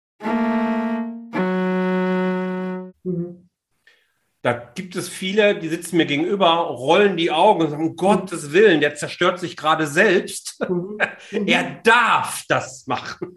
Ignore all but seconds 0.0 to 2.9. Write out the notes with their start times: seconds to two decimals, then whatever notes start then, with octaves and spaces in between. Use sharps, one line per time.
0.21 A3 A#3
1.34 F#3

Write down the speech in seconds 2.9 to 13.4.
Mhm. Da gibt es viele, die sitzen mir gegenüber, rollen die Augen und sagen, um Gottes Willen, der zerstört sich gerade selbst. Mhm. er darf das machen.